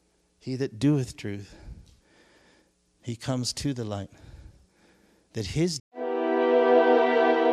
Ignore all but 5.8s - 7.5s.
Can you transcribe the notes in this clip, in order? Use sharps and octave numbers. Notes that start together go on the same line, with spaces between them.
B3 E4 G4 A#4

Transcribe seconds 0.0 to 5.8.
He that doeth truth, he comes to the light, that his